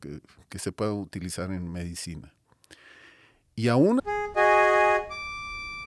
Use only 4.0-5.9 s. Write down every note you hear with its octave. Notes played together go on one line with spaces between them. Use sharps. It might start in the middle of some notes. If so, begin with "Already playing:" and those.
G#4
F#4 G#4 D#5 G#5
D6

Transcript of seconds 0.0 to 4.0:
que, que, se pueda utilizar en medicina. Y aún